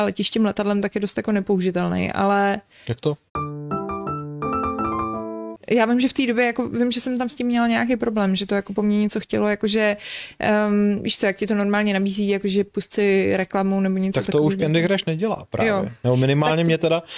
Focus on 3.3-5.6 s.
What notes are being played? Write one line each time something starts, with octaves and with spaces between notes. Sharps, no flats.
D3 D6
G3 E4 E6
D6
D3 E6
A3 C4 D6
E6
D6
A2 E6
D6
C6
D6
A3 E4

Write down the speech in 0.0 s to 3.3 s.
letíš tím letadlem, tak je dost jako nepoužitelný, ale Jak to?